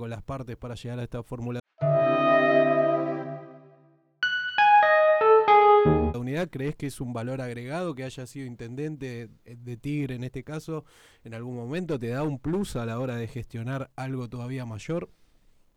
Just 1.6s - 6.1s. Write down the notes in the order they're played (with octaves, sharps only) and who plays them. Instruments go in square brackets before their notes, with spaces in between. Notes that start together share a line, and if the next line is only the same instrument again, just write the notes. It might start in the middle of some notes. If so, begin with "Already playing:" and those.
[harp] D3 [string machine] C4 E4 G4 [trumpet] D#5 [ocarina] E5
[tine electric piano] F#6
G#5
D#5
A4
G#4
D#2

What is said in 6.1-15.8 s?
de unidad. ¿Crees que es un valor agregado que haya sido intendente de Tigre en este caso en algún momento? ¿Te da un plus a la hora de gestionar? Algo todavía mayor?